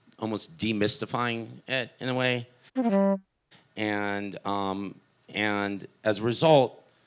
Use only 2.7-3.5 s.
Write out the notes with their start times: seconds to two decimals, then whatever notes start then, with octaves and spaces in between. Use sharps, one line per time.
2.76 C4
2.83 A#3
2.91 G3